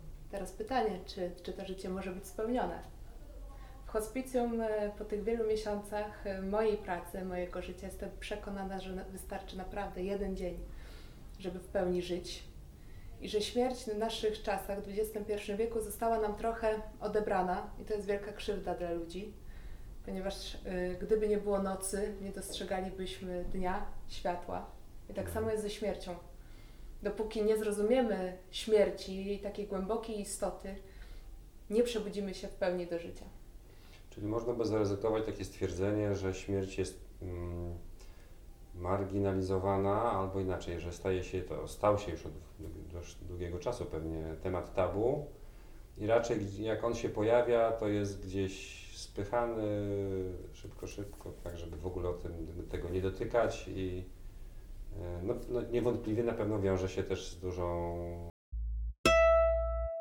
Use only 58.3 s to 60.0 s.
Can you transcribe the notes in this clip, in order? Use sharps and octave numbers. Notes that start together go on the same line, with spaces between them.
A1
A#1 E5